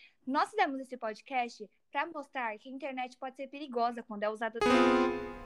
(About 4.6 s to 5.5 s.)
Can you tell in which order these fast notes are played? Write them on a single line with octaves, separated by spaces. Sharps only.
G#4 B3 C4 F4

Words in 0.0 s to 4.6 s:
Nós fizemos esse podcast para mostrar que a internet pode ser perigosa quando é usada